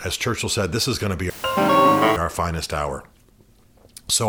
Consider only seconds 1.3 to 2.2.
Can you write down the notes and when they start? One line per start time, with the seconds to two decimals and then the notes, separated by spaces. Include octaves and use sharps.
1.44 C5 F6 F7
1.57 G2 C3 D#3 G3
1.69 C#5
1.85 G#2 D#3
2.01 A2